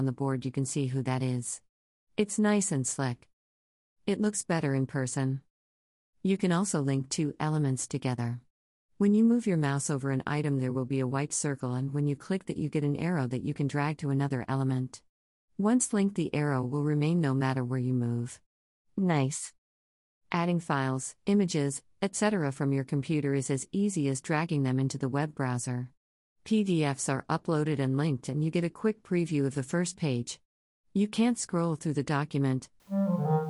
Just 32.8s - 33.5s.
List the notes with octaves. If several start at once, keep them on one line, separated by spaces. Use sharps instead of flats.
G3
F3
D3
D#3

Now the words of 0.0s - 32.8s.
the board, you can see who that is. It's nice and slick. It looks better in person. You can also link two elements together. When you move your mouse over an item, there will be a white circle, and when you click that, you get an arrow that you can drag to another element. Once linked, the arrow will remain no matter where you move. Nice. Adding files, images, etc. from your computer is as easy as dragging them into the web browser. PDFs are uploaded and linked, and you get a quick preview of the first page. You can't scroll through the document,